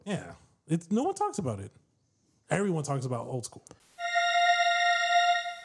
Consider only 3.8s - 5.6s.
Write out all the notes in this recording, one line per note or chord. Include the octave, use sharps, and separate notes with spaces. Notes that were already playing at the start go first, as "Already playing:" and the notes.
F5 A#6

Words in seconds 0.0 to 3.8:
yeah, it's no one talks about it. Everyone talks about old school.